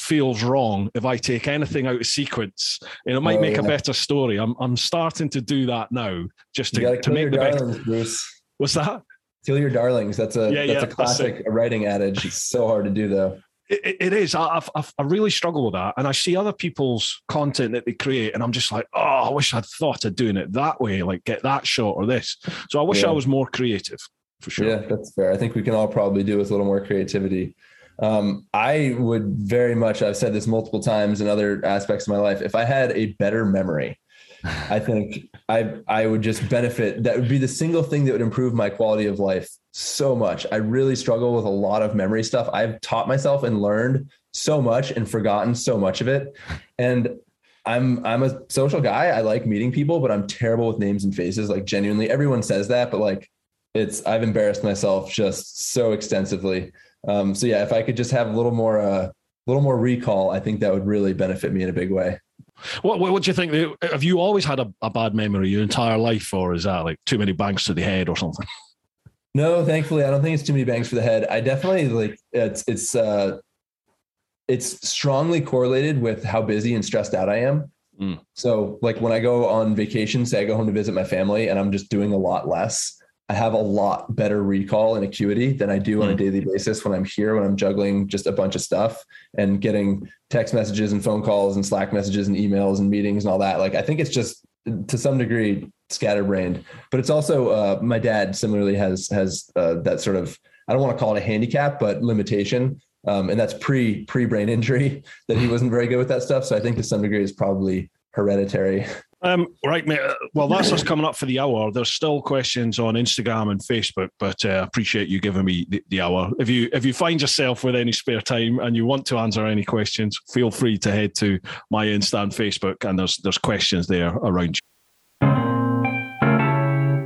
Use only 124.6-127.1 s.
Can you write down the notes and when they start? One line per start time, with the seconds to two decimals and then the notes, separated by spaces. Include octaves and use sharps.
125.22 C#3 G#3 B3 C4
125.35 A#2 C4
125.85 G5
126.22 C#3 A3 C#4 F4 A4 A#4
126.39 C#3 E4 G4 C#5 A5